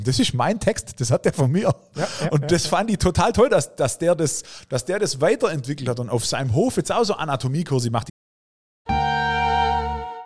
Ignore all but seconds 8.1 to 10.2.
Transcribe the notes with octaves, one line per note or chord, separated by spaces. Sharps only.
D2 A#4 F#5 G5